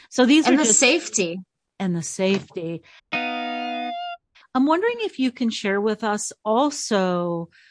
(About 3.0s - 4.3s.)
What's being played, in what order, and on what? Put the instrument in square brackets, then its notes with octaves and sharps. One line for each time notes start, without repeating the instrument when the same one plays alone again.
[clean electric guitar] B3 D#4 [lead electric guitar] F5